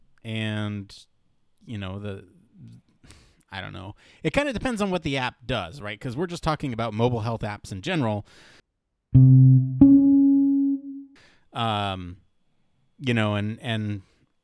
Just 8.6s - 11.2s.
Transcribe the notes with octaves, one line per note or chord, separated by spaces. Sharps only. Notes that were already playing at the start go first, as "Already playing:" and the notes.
C3
C#4